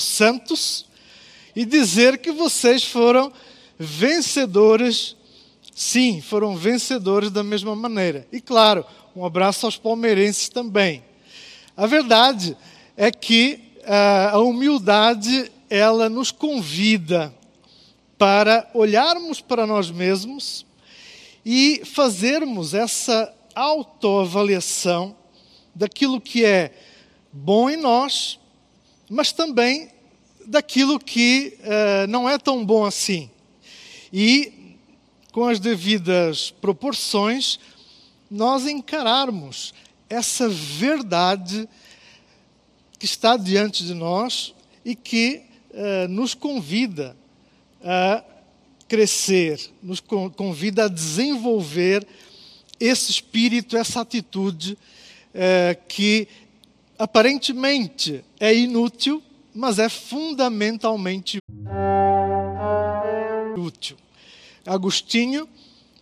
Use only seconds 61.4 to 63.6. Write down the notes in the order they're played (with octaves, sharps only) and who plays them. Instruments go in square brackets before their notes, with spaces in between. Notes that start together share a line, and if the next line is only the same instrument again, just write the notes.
[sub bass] G#2
[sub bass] F#2 [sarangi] G3
[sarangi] G#3
A3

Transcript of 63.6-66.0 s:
útil. Agostinho